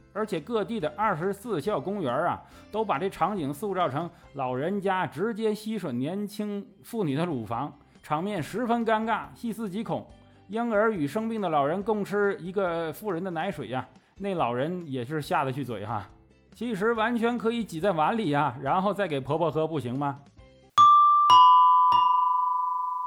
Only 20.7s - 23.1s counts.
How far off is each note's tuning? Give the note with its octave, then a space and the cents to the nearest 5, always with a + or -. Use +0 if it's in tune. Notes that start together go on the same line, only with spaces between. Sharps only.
D6 +5
B5 +25
B5 -20